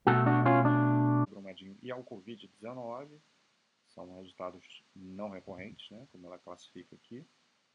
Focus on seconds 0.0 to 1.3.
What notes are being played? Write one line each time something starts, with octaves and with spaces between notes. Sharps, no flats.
B2 A3 F#4 A4
D4 F#4
C#4 F4
D4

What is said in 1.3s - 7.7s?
Brumadinho e ao Covid-19. São resultados não recorrentes, né, como ela classifica aqui.